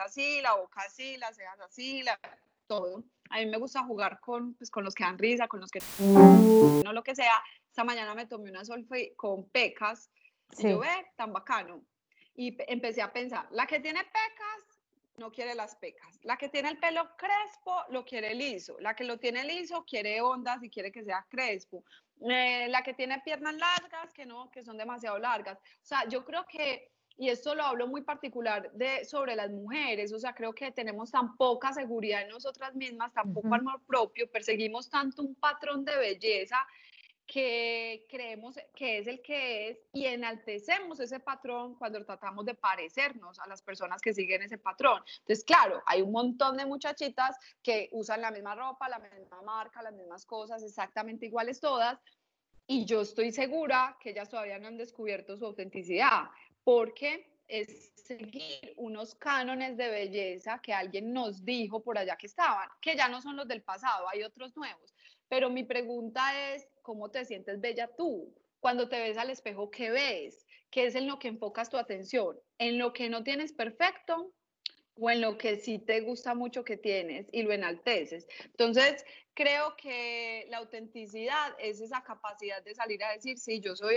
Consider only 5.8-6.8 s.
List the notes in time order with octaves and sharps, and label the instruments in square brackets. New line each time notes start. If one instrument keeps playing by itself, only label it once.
[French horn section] G3
[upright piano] F#3 C#4 G4
[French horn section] A3
[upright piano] D3